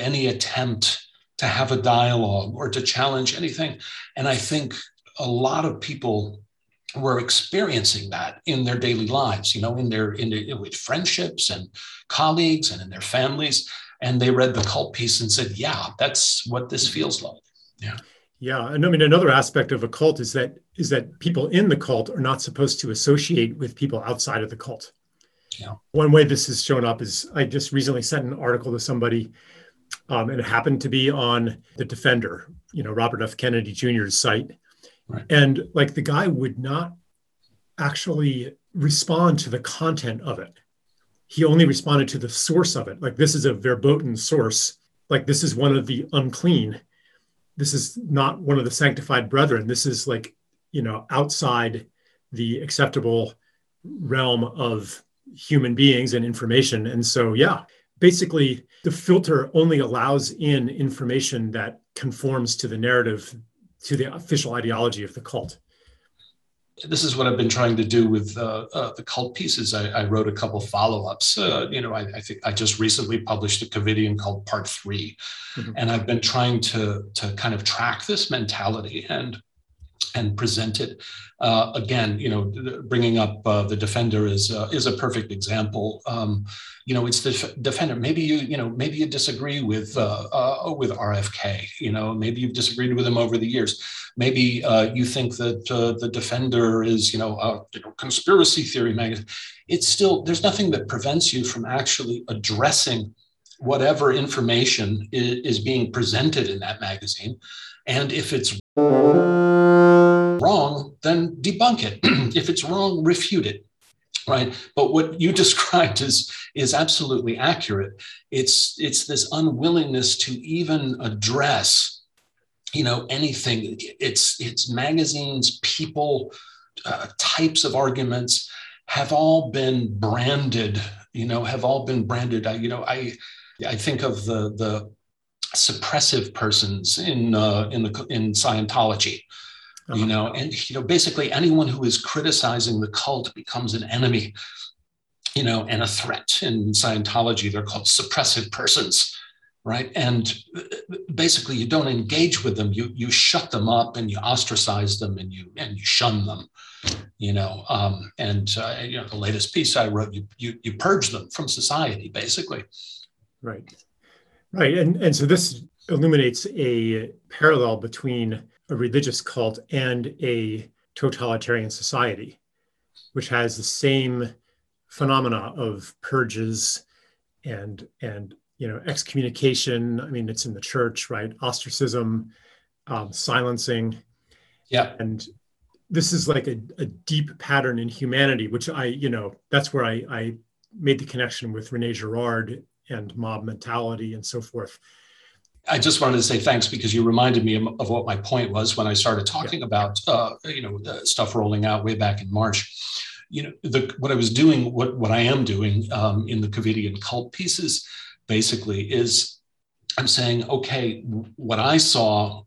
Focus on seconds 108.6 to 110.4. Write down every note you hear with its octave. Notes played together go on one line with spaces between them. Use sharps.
D3
C3
D3
F3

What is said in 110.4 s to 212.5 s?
wrong, then debunk it. if it's wrong, refute it. Right. But what you described is, is absolutely accurate. It's, it's this unwillingness to even address, you know, anything. It's, it's magazines, people, uh, types of arguments have all been branded, you know, have all been branded. I, you know, I, I think of the, the suppressive persons in, uh, in the, in Scientology you know and you know basically anyone who is criticizing the cult becomes an enemy you know and a threat. In scientology they're called suppressive persons right? And basically you don't engage with them. You you shut them up and you ostracize them and you and you shun them you know um, and uh, you know the latest piece i wrote you, you you purge them from society basically. Right. Right and and so this illuminates a parallel between a religious cult and a totalitarian society, which has the same phenomena of purges and and you know excommunication. I mean, it's in the church, right? Ostracism, um, silencing. Yeah. And this is like a, a deep pattern in humanity, which I, you know, that's where I, I made the connection with Rene Girard and mob mentality and so forth. I just wanted to say thanks because you reminded me of, what my point was when I started talking yeah. about uh, you know stuff rolling out way back in March. You know, the, what I was doing, what what I am doing um, in the Covidian cult pieces, basically is I'm saying, okay, what I saw